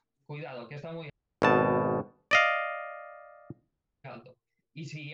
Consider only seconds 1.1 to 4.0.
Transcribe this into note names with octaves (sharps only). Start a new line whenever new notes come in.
G#1 B2 A5
D5 D#5 F5